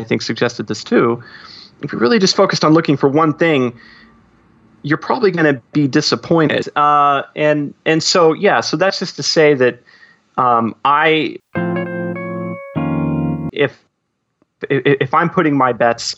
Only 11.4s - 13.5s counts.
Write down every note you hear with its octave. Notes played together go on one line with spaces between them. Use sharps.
A2 F3 C4 F4 C5
C#5
C5
C#5
F2 D#3 A#3 C#4 F4